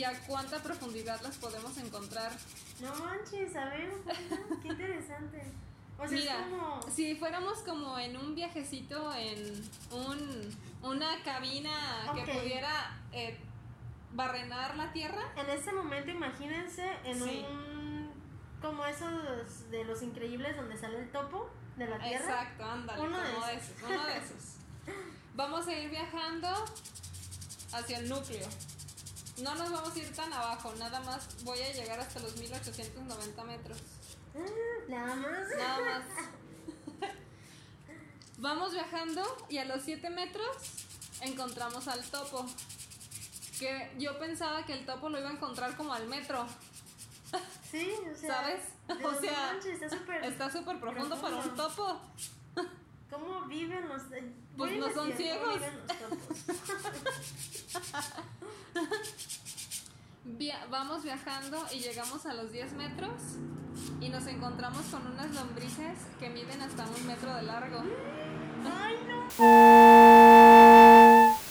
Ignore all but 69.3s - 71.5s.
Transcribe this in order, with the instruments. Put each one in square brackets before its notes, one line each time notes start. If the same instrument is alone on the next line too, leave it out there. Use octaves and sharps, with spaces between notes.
[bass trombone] A#3 [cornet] A5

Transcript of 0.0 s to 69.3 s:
a cuánta profundidad las podemos encontrar? No manches, a ver, qué interesante. O sea, Mira, como. si fuéramos como en un viajecito en un, una cabina que pudiera eh, barrenar la Tierra, En este momento, imagínense en Sí. un. Como esos de los increíbles donde sale el topo. de la Tierra. Exacto, ándale, Uno de como de esos. esos, uno de esos. Vamos a ir viajando hacia el núcleo. No nos vamos a ir tan abajo, nada más voy a llegar hasta los 1890 metros. Nada más. Nada más. Vamos viajando y a los 7 metros encontramos al topo. Que yo pensaba que el topo lo iba a encontrar como al metro. Sí, o sea. ¿Sabes? O sea, manches, está súper. Está súper profundo para un topo. ¿Cómo viven los.? eh, Pues no son ciegos. viven los topos. Via- vamos viajando y llegamos a los 10 metros y nos encontramos con unas lombrices que miden hasta un metro de largo. Ay, no,